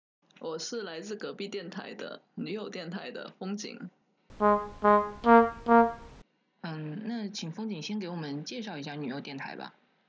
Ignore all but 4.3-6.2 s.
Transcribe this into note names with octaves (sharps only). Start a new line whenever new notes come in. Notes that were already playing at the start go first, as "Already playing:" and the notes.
G#3
G#3
A#3
A#3